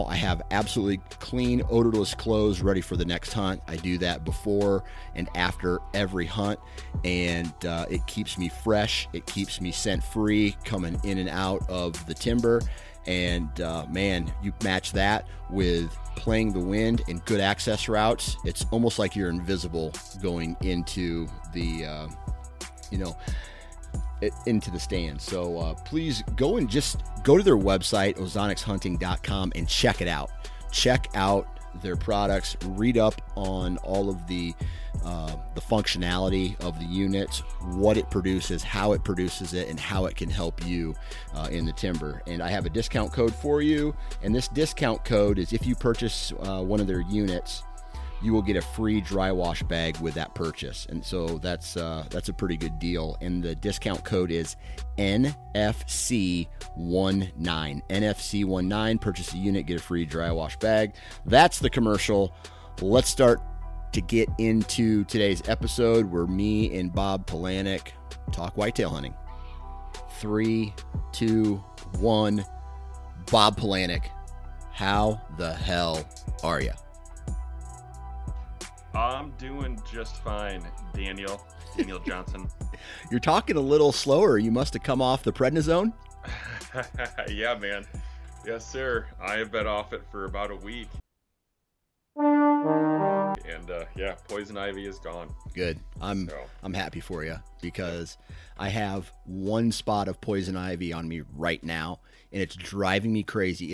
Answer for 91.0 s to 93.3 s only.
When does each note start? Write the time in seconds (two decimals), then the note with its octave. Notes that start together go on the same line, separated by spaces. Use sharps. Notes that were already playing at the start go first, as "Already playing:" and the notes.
92.18 D4
92.63 D#3
92.99 G3